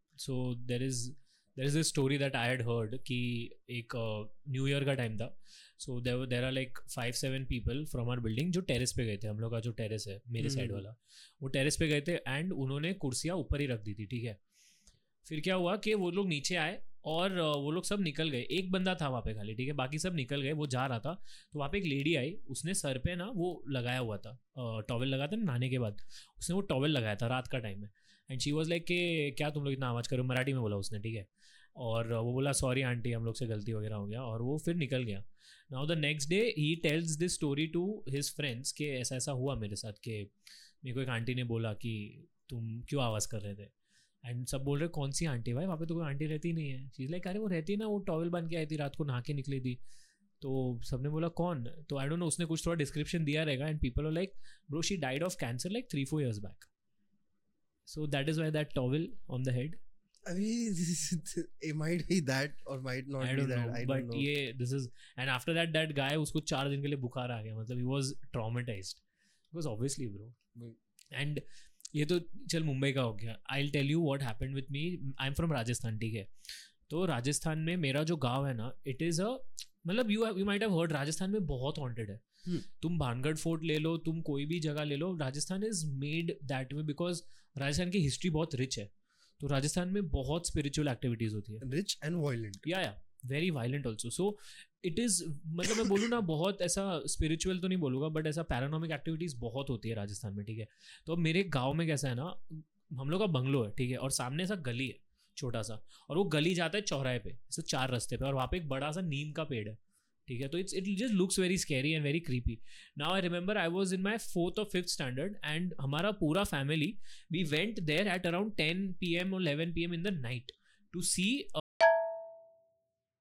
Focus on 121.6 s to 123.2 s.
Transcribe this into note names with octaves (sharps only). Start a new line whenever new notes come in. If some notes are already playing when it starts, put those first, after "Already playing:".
E5 A5 A#5 G#6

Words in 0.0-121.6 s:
So there is there is a story that I had heard कि एक न्यू ईयर का टाइम था। So there there are like five seven people from our building जो टेरेस पे गए थे हम लोग का जो टेरेस है मेरे साइड हम्म। वाला। वो टेरेस पे गए थे एंड उन्होंने कुर्सियाँ ऊपर ही रख दी थी ठीक है? फिर क्या हुआ कि वो लोग नीचे आए और वो लोग सब निकल गए। एक बंदा था वहाँ पे खाली, ठीक है? बाकी सब निकल गए, वो जा रहा था। तो वहाँ पे एक लेडी आई, उसने सर पे ना वो लगाया हुआ था टॉवल लगा था ना, नहाने के बाद, उसने वो टॉवल लगाया था रात का टाइम में। एंड शी वॉज़ लाइक कि, क्या तुम लोग इतना आवाज़ करो मराठी में बोला उसने, ठीक है? और, वो बोला सॉरी आंटी हम लोग से गलती वगैरह हो गया। और वो फिर निकल गया। Now the next day he tells this story to his friends कि ऐसा ऐसा हुआ मेरे साथ कि मेरे को एक आंटी ने बोला कि, तुम क्यों आवाज़ कर रहे थे? एंड सब बोल रहे कौन सी आंटी भाई? वहाँ पे तो कोई आंटी रहती नहीं है. चीज़ लाइक अरे वो रहती है ना वो टॉवल बन के आई थी रात को नहा के निकली थी. तो सबने बोला कौन? तो आई डोंट नो उसने कुछ थोड़ा डिस्क्रिप्शन दिया रहेगा and people like bro she died of cancer like three four years back so that is why that towel on the head I mean, it might be that or might not I be that. know, I but know. ये this is and after that that guy उसको चार दिन के लिए बुखार आ गया मतलब he was traumatized. Because obviously bro. And ये तो चल मुंबई का हो गया। I tell you what happened with me I am from Rajasthan ठीक है? तो राजस्थान में मेरा जो गाँव है ना इट इज़ अ मतलब you you might have heard Rajasthan में बहुत हॉन्टेड है। Hmm. तुम भानगढ़ फोर्ट ले लो तुम कोई भी जगह ले लो Rajasthan is made that way because Rajasthan की हिस्ट्री बहुत रिच है। तो राजस्थान में बहुत स्पिरिचुअल एक्टिविटीज़ होती है। रिच and violent. या या very violent also so it is मतलब मैं बोलूँ ना, बहुत ऐसा स्पिरिचुअल तो नहीं बोलूँगा बट ऐसा पैरानॉमिक एक्टिविटीज़ बहुत होती है राजस्थान में, ठीक है? तो मेरे गाँव में कैसा है ना, हम लोग का बंगलो है, ठीक है? और सामने ऐसा गली है, छोटा सा, और वो गली जाता है चौराहे पे, ऐसे चार रास्ते पे, और वहाँ पे एक बड़ा सा नीम का पेड़ है, ठीक है? तो it's it just looks very scary and very creepy now I remember I was in my fourth और फिफ्थ स्टैंडर्ड एंड हमारा पूरा family we went there at around ten P M और eleven P M in the night to see